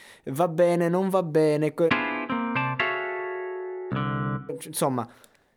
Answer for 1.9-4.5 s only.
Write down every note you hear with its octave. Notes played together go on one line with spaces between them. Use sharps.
B3 D4 E4 F4 G#4 C5
A#3 C4
C3 C5 D5 A5
F#4 G#4 A4 C#5 E5 F5
C2 D3